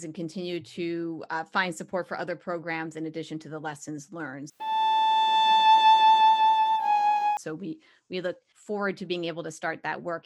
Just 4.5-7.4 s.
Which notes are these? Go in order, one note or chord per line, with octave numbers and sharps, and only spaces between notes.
A5
G#5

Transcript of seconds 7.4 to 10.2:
So we we look forward to being able to start that work.